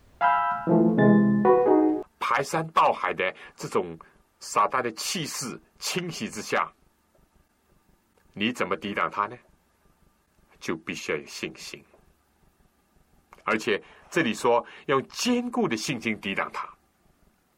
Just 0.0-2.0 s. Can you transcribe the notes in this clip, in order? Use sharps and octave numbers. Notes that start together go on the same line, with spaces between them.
F5 G#5 B5 E6 F6 G6
E3 F3 A3
C3 E3 G#3 A6
F#4 B4
D#4 F#4 G#4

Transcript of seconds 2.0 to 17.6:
排山倒海的这种撒旦的气势侵袭之下，你怎么抵挡他呢？就必须要有信心，而且这里说要坚固的信心抵挡他。